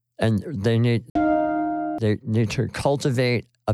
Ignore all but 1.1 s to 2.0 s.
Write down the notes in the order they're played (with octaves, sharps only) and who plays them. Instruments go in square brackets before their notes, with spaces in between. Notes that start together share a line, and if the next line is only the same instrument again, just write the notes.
[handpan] D#4 F5